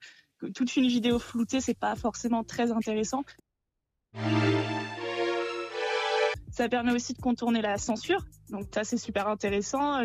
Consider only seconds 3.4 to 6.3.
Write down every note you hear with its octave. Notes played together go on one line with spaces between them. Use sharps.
A2 D#4 E4 G4 F5 A5
A5
F4 A#4 C#5
E6
A4 B4 D5 G5 G#5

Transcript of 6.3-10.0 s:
Ça permet aussi de contourner la censure. Donc ça, c'est super intéressant.